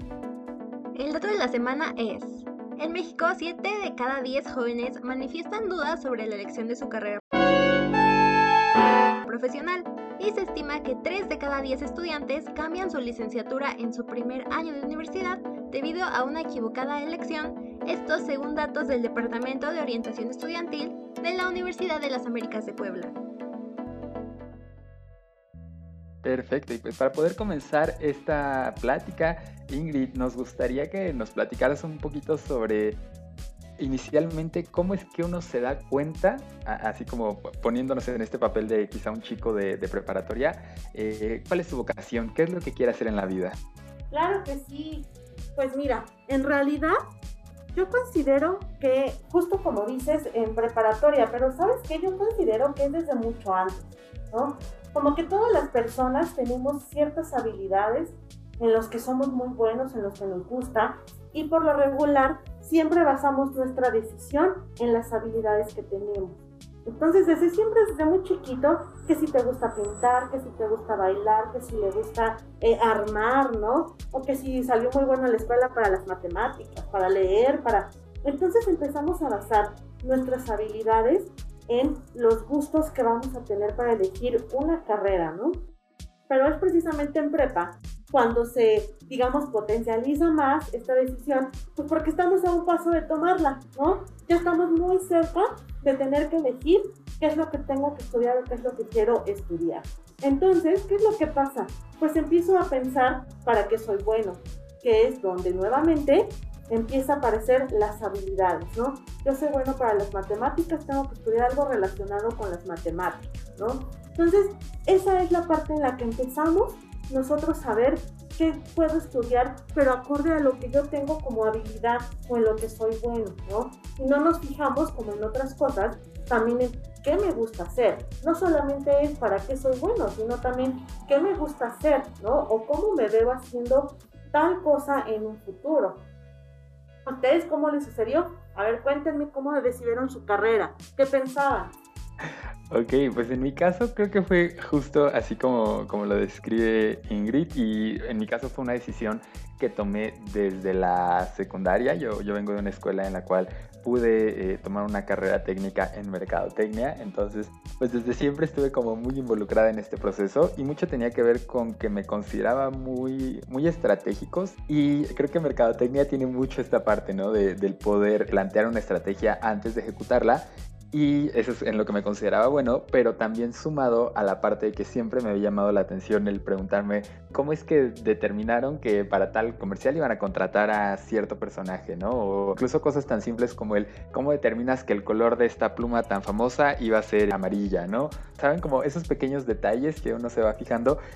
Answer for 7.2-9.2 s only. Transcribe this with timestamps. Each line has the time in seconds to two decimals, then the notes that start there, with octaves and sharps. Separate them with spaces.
7.33 G1 E4 C5 C#5 F#5
7.93 A4 G#5 A5
8.75 A3 B3 C4 G4 B4